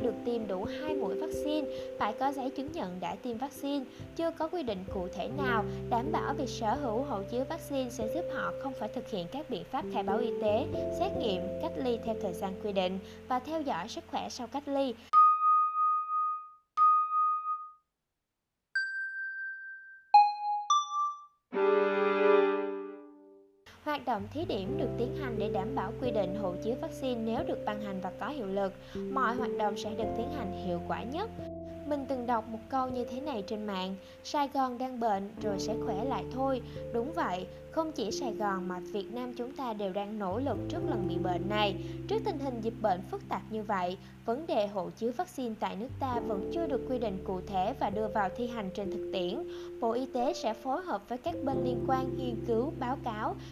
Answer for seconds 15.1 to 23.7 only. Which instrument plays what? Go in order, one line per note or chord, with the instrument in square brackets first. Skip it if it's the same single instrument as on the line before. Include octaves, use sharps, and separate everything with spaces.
[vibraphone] D#6
D#6
[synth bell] G6
G#5
D6
[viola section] G3 D4 G#4